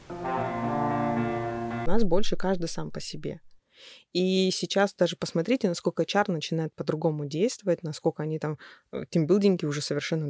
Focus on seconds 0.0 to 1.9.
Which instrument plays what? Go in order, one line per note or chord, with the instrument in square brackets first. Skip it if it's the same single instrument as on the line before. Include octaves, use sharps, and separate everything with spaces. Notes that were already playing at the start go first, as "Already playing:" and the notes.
[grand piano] F3
[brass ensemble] C3
[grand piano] A#2
[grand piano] A#2 [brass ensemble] D3
[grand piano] A#2
A#2
A#2
A#2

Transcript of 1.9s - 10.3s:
нас больше каждый сам по себе. И сейчас даже посмотрите, насколько чар начинает по-другому действовать, насколько они там э, тимбилдинги уже совершенно